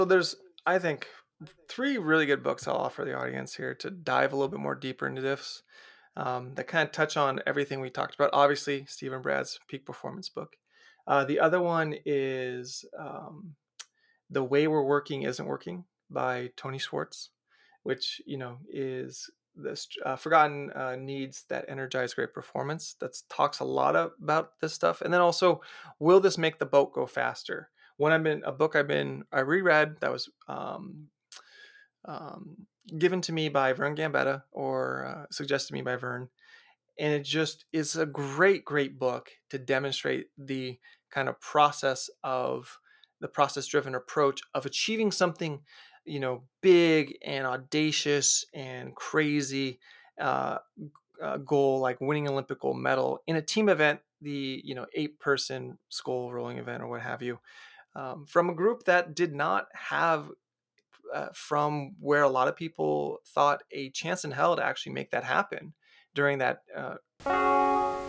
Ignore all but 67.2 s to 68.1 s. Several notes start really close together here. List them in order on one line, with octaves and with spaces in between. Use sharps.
C#4 F#4 G#4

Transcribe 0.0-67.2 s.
there's I think three really good books I'll offer the audience here to dive a little bit more deeper into this um, that kind of touch on everything we talked about. Obviously, Steve and Brad's peak performance book. Uh, the other one is um, The Way We're Working Isn't Working by Tony Schwartz, which, you know, is this uh, forgotten uh, needs that energize great performance that talks a lot about this stuff and then also will this make the boat go faster one i've been a book i've been i reread that was um, um, given to me by Vern Gambetta or uh, suggested to me by Vern. And it just is a great, great book to demonstrate the kind of process of the process driven approach of achieving something, you know, big and audacious and crazy uh, uh, goal like winning Olympic gold medal in a team event, the, you know, eight person scull rolling event or what have you. Um, from a group that did not have uh, from where a lot of people thought a chance in hell to actually make that happen during that uh,